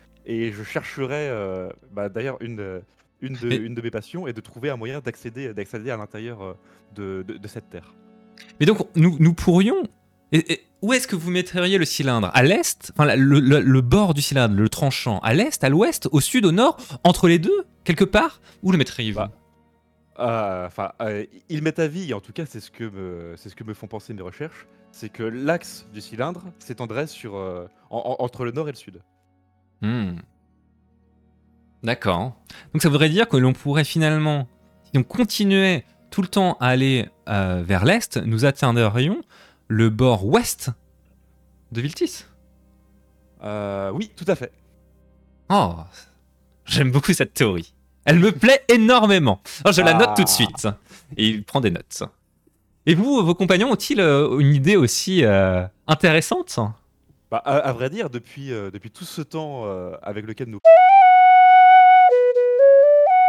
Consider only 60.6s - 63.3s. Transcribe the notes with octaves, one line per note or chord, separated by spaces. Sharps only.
E5
F#5
G5
F#5
B4
B4
C#5
D5
G5
F#5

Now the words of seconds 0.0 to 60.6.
Et je chercherais, euh, bah, d'ailleurs, une, euh, une, de, Mais- une de mes passions est de trouver un moyen d'accéder à l'intérieur euh, de, de- de cette terre. Mais donc nous, nous pourrions... et- et où est-ce que vous mettriez le cylindre? À l'est? Enfin, le, le- le bord du cylindre, le tranchant, à l'est, à l'ouest, au sud, au nord Entre les deux Quelque part? Où le mettriez-vous? Bah, Euh, Enfin, euh, il m'est avis, et en tout cas, c'est ce que me, c'est ce que me font penser mes recherches, c'est que l'axe du cylindre s'étendrait sur euh, en- en- entre le nord et le sud. Hmm. D'accord. Donc ça voudrait dire que l'on pourrait finalement, si on continuait tout le temps à aller euh, vers l'est, nous atteindrions le bord ouest de Viltis. Euh, oui, tout à fait. Oh, j'aime beaucoup cette théorie. Elle me plaît énormément. Oh, je la note tout de Ah. suite. Et il prend des notes. Et vous, vos compagnons ont-ils euh, une idée aussi euh, intéressante? Bah, à, à vrai dire, depuis, euh, depuis tout ce temps euh, avec lequel nous